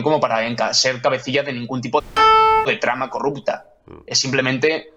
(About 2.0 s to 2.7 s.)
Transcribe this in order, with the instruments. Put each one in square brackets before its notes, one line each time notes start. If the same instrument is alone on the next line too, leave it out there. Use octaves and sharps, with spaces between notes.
[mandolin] A4